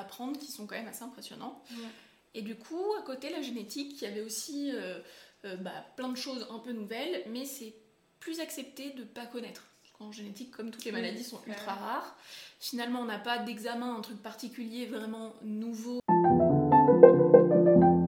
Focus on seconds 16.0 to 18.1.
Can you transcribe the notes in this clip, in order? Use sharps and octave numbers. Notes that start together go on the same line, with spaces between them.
F3 A5
G5
E2
E5
D3
C4 A5
B4
F3
C5
D3
B4
F3 C5
D5
F3
D5
F2
G5